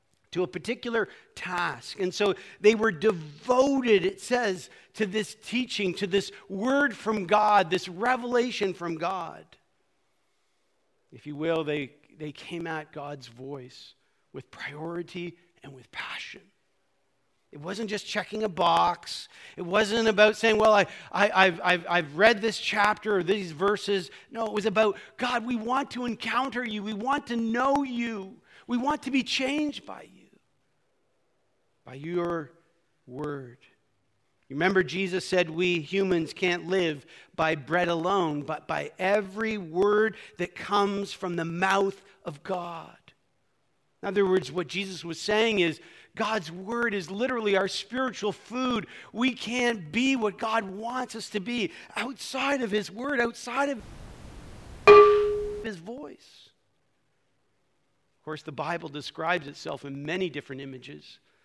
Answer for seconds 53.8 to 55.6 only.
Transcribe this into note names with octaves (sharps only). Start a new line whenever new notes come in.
G#4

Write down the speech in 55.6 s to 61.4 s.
his voice. Of course, the Bible describes itself in many different images,